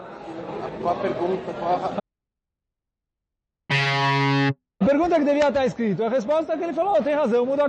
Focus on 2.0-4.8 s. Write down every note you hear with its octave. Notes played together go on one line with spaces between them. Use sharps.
C#3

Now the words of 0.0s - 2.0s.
Qual a pergunta? Qual a...